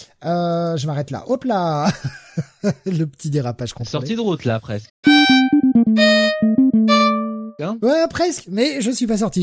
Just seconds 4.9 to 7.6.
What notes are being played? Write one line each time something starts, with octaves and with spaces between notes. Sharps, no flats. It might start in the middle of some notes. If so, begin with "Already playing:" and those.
D4 G5
C4
D4
C4
A#3
A3
D#5
A3
C4
A3
D5